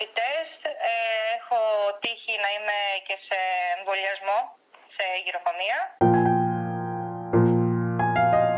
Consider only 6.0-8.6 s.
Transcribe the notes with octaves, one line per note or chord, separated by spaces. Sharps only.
A#2 F3 G5
G#5
G5
A#2 F3
G#5
F5
D#5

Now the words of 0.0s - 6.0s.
test, ε, έχω τύχει να είμαι και σε εμβολιασμό, σε γυροκομεία.